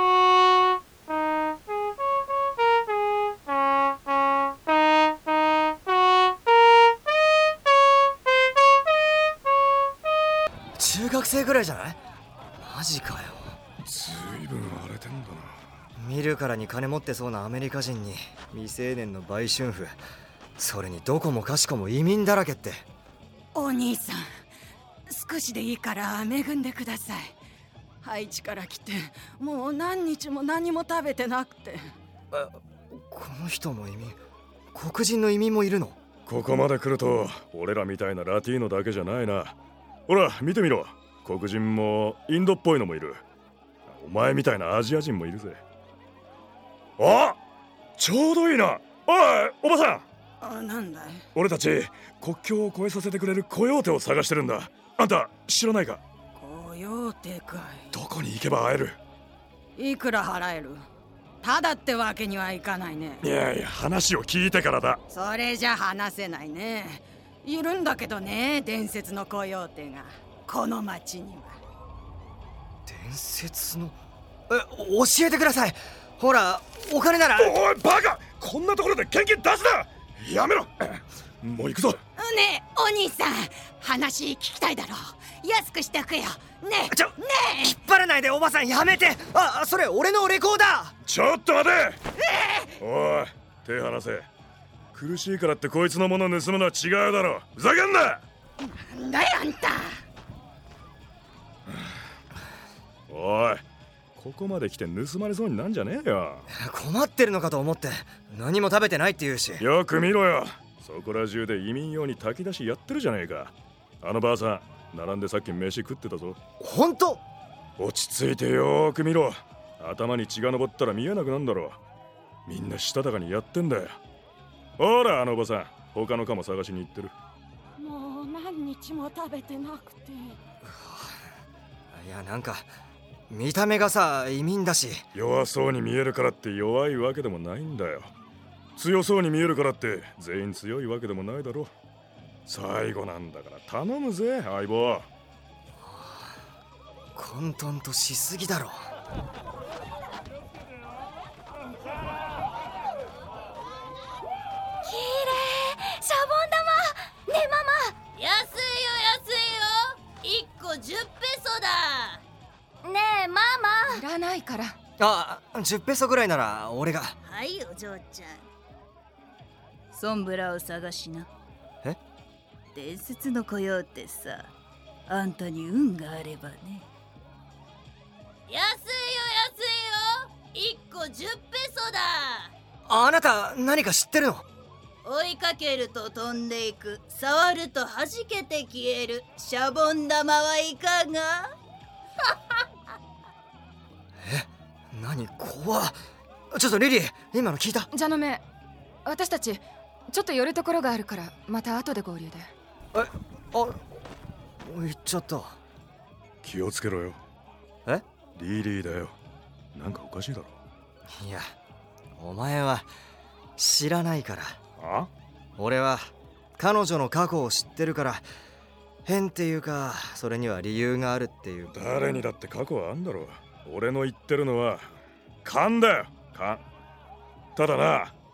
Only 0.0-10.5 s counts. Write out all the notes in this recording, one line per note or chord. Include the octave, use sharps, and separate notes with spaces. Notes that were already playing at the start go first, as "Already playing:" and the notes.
Already playing: F#4
D#4
G#4
C#5
C#5
A#4
G#4
C#4
C#4
D#4
D#4
F#4
A#4
D#5
C#5
C5
C#5
D#5
C#5
D#5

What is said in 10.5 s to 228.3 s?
中学生ぐらいじゃない？マジかよ。ずいぶん荒れてんだな。見るからに金持ってそうなアメリカ人に未成年の売春婦。それにどこもかしこも移民だらけって。お兄さん少しでいいから恵んでください。ハイチから来てもう何日も何も食べてなくて。この人も移民？黒人の移民もいるの？ここまで来ると俺らみたいなラティーノだけじゃないな。ほら見てみろ。黒人もインドっぽいのもいる。お前みたいなアジア人もいるぜ。あちょうどいいな。おいおばさん。あなんだい？俺たち国境を越えさせてくれるコヨーテを探してるんだ。あんた知らないか？コヨーテかどこに行けば会える？いいくら払える？ただってわけにはいかないね。いやいや話を聞いてからだ。それじゃ話せないね。いるんだけどね伝説のコヨーテが。この町には。伝説の？え教えてください。ほらお金なら。おいバカ!こんなところで献金出すな!やめろ!もう行くぞ!ねえお兄さん話聞きたいだろ安くしておくよ。ねえ。ちょね引っ張らないでおばさんやめて。あそれ俺のレコーダー。ちょっと待て。おい手離せ。苦しいからってこいつのもの盗むのは違うだろ。ふざけんな！えなんだよあんた。おいここまで来て盗まれそうになんじゃねえよ。困ってるのかと思って何も食べてないって言うし。よく見ろよ。そこら中で移民用に炊き出しやってるじゃねえか。あのばあさん並んでさっき飯食ってたぞ。本当？落ち着いてよーく見ろ頭に血が上ったら見えなくなんだろみんなしたたかにやってんだよ。ほらあのおばさん。他のカモ探しに行ってる。もう何日も食べてなくて。いやなんか見た目がさ移民だし。弱そうに見えるからって弱いわけでもないんだよ。強そうに見えるからって全員強いわけでもないだろ最後なんだから頼むぜ相棒。混沌としすぎだろ。きれい。シャボン玉。ねえママ安いよ安いよ。1個10ペソだ。ねえママ。いらないから。あ10ペソぐらいなら俺が。はいお嬢ちゃん。ソンブラを探しな。え伝説のコヨーテさ。あんたに運があればね。安いよ安いよ。1個10ペソだ。あなた何か知ってるの？追いかけると飛んでいく。触ると弾けて消える。シャボン玉はいかが？何？怖っ。ちょっとリリー今の聞いた。じゃのめ私たちちょっと寄るところがあるからまた後で合流でえあ行っちゃった。気をつけろよ。え？リリーだよ。なんかおかしいだろ。いやお前は知らないから。あ？俺は彼女の過去を知ってるから変っていうかそれには理由があるっていう。誰にだって過去はあんだろう。俺の言ってるのは勘だよ。勘。ただな